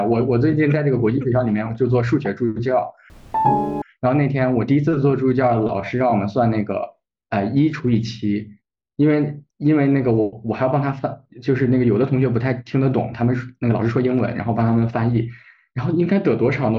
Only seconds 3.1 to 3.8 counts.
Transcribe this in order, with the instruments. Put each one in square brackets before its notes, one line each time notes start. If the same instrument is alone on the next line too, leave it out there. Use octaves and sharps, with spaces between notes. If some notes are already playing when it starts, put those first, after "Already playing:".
[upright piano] A5
D2 D3 G#3 G#5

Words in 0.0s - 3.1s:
我我最近在这个国际学校里面就做数学助教，